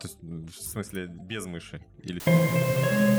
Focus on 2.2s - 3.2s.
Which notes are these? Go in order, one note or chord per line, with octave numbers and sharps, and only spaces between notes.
E3 C5
C3
C5
C3
C5
C#5
G#3